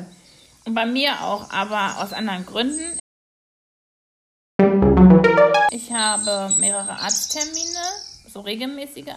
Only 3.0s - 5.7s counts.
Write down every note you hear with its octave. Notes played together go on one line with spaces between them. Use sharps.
G3
C#2
F#3
E3
A#4
D5
G#5